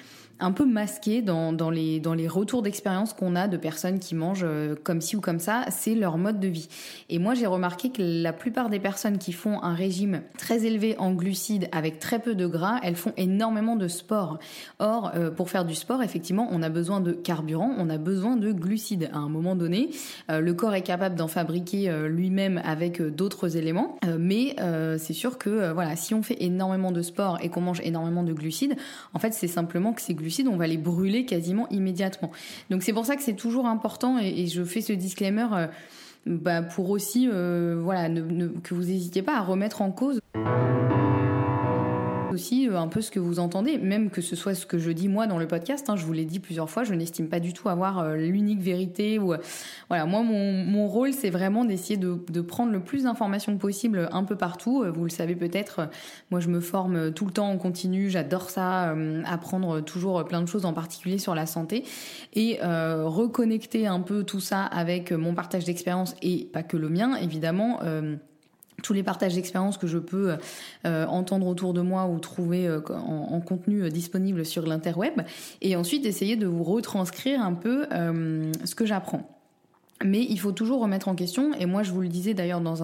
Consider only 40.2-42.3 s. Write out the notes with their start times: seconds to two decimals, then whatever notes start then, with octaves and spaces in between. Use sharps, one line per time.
40.34 A2
40.45 B2 E3 B3 E4 A4
40.56 B2
40.61 C3
40.75 A2
40.90 G2
41.62 F#3 B3 D#4